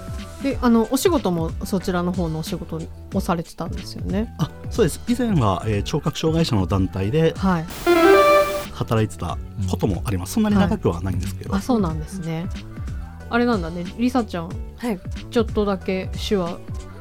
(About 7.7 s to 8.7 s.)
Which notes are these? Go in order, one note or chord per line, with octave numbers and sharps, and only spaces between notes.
F4
E4
G4
D5